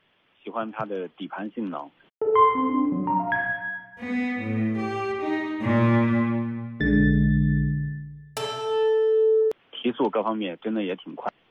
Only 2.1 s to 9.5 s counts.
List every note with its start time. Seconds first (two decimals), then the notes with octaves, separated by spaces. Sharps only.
2.22 A4
2.36 C6
2.55 C4
2.69 D4
2.92 F#3
3.07 A#5
3.20 F5
3.32 G#6
3.99 B3
4.39 A2
4.77 G4
5.22 D#4
5.61 A#2
6.80 A#1 D3 G#3 A6
8.37 A4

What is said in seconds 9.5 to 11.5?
提速各方面真的也挺快，